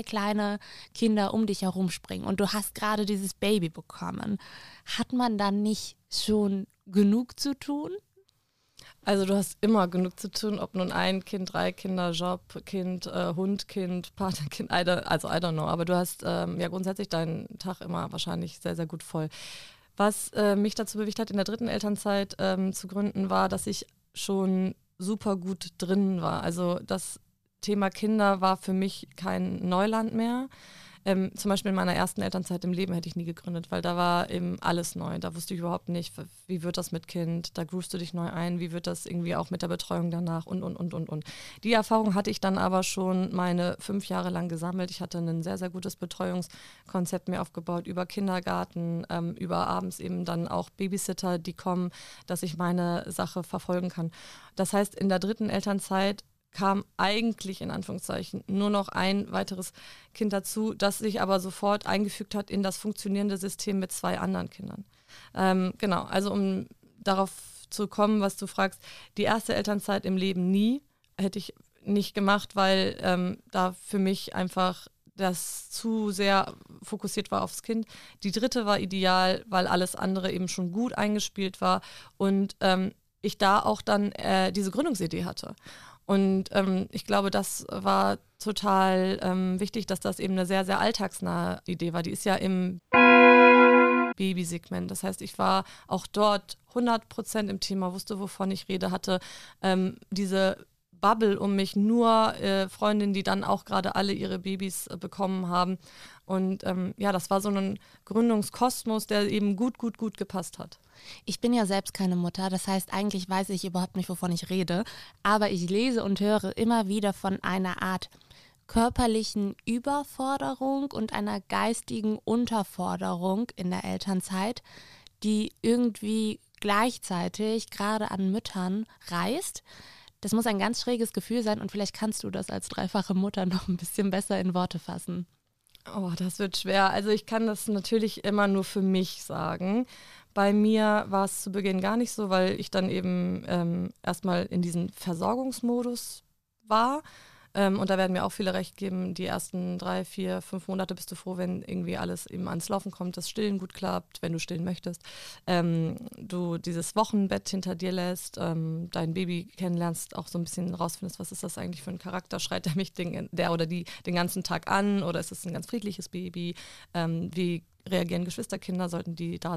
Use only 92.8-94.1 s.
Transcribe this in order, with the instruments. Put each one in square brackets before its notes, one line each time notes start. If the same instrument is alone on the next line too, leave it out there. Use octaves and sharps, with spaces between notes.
[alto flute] B3 [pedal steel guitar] F4 [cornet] B4 [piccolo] G#5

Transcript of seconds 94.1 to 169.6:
Babysegment. Das heißt, ich war auch dort 100 Prozent im Thema, wusste, wovon ich rede, hatte ähm, diese Bubble um mich, nur äh, Freundinnen, die dann auch gerade alle ihre Babys äh, bekommen haben. Und ähm, ja, das war so ein Gründungskosmos, der eben gut, gut, gut gepasst hat. Ich bin ja selbst keine Mutter, das heißt, eigentlich weiß ich überhaupt nicht, wovon ich rede, aber ich lese und höre immer wieder von einer Art körperlichen Überforderung und einer geistigen Unterforderung in der Elternzeit, die irgendwie gleichzeitig gerade an Müttern reißt. Das muss ein ganz schräges Gefühl sein und vielleicht kannst du das als dreifache Mutter noch ein bisschen besser in Worte fassen. Oh, das wird schwer. Also ich kann das natürlich immer nur für mich sagen. Bei mir war es zu Beginn gar nicht so, weil ich dann eben ähm, erstmal in diesem Versorgungsmodus war. Ähm, und da werden mir auch viele recht geben, die ersten drei, vier, fünf Monate bist du froh, wenn irgendwie alles eben ans Laufen kommt, das Stillen gut klappt, wenn du stillen möchtest. Ähm, du dieses Wochenbett hinter dir lässt, ähm, dein Baby kennenlernst, auch so ein bisschen rausfindest, was ist das eigentlich für ein Charakter, schreit er mich den, der oder die den ganzen Tag an oder ist es ein ganz friedliches Baby? Ähm, wie reagieren Geschwisterkinder, sollten die da